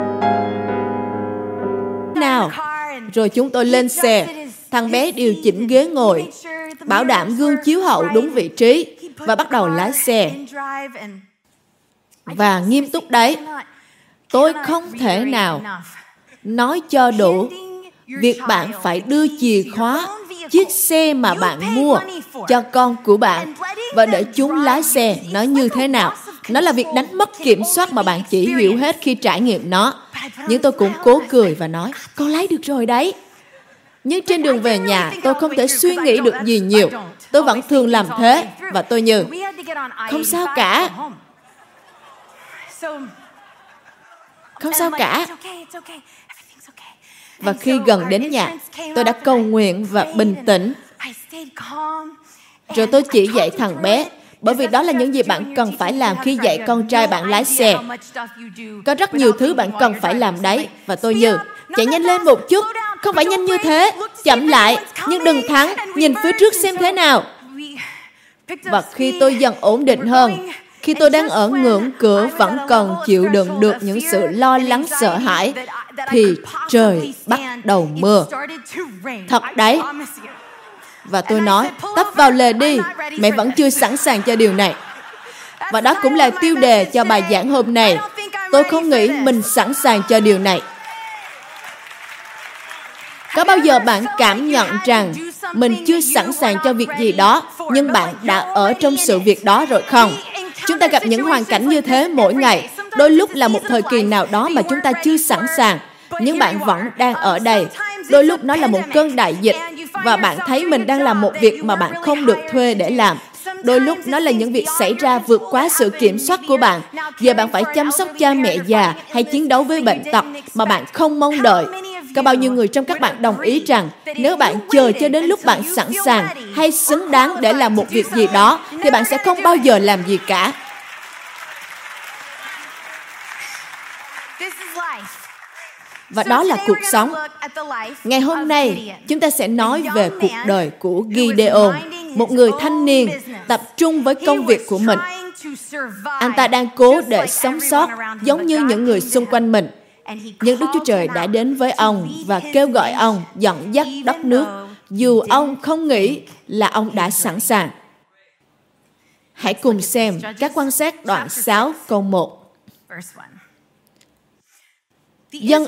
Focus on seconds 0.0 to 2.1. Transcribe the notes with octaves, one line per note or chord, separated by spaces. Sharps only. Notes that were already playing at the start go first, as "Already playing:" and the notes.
Already playing: G#2 G3 B3 D#5 G#5
G#2 F5 G#5
G3 B3
G#2
G3 B3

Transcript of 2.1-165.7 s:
nào. Rồi chúng tôi lên xe, thằng bé điều chỉnh ghế ngồi, bảo đảm gương chiếu hậu đúng vị trí và bắt đầu lái xe. Và nghiêm túc đấy, tôi không thể nào nói cho đủ việc bạn phải đưa chìa khóa chiếc xe mà bạn mua cho con của bạn và để chúng lái xe nó như thế nào? nó là việc đánh mất kiểm soát mà bạn chỉ hiểu hết khi trải nghiệm nó. Nhưng tôi cũng cố cười và nói con lái được rồi đấy. Nhưng trên đường về nhà tôi không thể suy nghĩ được gì nhiều. tôi vẫn thường làm thế và tôi như không sao cả. Không sao cả và khi gần đến nhà tôi đã cầu nguyện và bình tĩnh. Rồi tôi chỉ dạy thằng bé bởi vì đó là những gì bạn cần phải làm khi dạy con trai bạn lái xe. Có rất nhiều thứ bạn cần phải làm đấy. Và tôi như, chạy nhanh lên một chút, không phải nhanh như thế, chậm lại, nhưng đừng thắng, nhìn phía trước xem thế nào. Và khi tôi dần ổn định hơn, khi tôi đang ở ngưỡng cửa vẫn còn chịu đựng được những sự lo lắng sợ hãi, thì trời bắt đầu mưa. Thật đấy, và tôi nói, tấp vào lề đi, mẹ vẫn chưa sẵn sàng cho điều này. Và đó cũng là tiêu đề cho bài giảng hôm nay. Tôi không nghĩ mình sẵn sàng cho điều này. Có bao giờ bạn cảm nhận rằng mình chưa sẵn sàng cho việc gì đó, nhưng bạn đã ở trong sự việc đó rồi không? Chúng ta gặp những hoàn cảnh như thế mỗi ngày. Đôi lúc là một thời kỳ nào đó mà chúng ta chưa sẵn sàng, nhưng bạn vẫn đang ở đây. Đôi lúc nó là một cơn đại dịch và bạn thấy mình đang làm một việc mà bạn không được thuê để làm. Đôi lúc nó là những việc xảy ra vượt quá sự kiểm soát của bạn. Giờ bạn phải chăm sóc cha mẹ già hay chiến đấu với bệnh tật mà bạn không mong đợi. Có bao nhiêu người trong các bạn đồng ý rằng nếu bạn chờ cho đến lúc bạn sẵn sàng hay xứng đáng để làm một việc gì đó thì bạn sẽ không bao giờ làm gì cả. và đó là cuộc sống. Ngày hôm nay, chúng ta sẽ nói về cuộc đời của Gideon, một người thanh niên tập trung với công việc của mình. Anh ta đang cố để sống sót giống như những người xung quanh mình. Nhưng Đức Chúa Trời đã đến với ông và kêu gọi ông dẫn dắt đất nước, dù ông không nghĩ là ông đã sẵn sàng. Hãy cùng xem các quan sát đoạn 6 câu 1. Dân